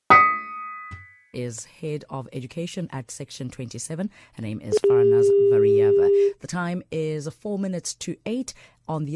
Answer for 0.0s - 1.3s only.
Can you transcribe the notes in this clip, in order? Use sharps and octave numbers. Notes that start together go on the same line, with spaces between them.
D#6 B6 C#7